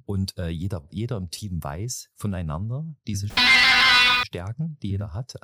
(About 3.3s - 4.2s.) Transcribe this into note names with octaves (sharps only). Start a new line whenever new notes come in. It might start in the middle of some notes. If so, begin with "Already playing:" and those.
B3
C4
B3
C4
B3
C4
B3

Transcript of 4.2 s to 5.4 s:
Stärken, die jeder mhm. hat.